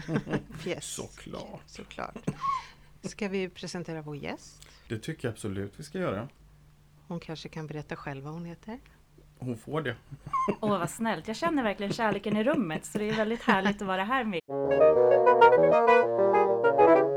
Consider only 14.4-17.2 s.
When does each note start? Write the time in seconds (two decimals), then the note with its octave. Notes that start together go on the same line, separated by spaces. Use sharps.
14.50 C#3
14.64 D#2
14.70 C#5
14.80 A#3 D#5
14.96 B2
15.10 A#3 C#5
15.26 B2 B4
15.41 B2 A#4
15.51 B4
15.56 E2
15.62 C#5
15.72 A#3 D#5
15.87 A#3 B4
16.03 A#2
16.18 G3
16.33 A#2 G#4
16.49 A#2
16.63 C#3 A#4
16.78 E3 G#4
16.87 E4
16.94 C#3 G4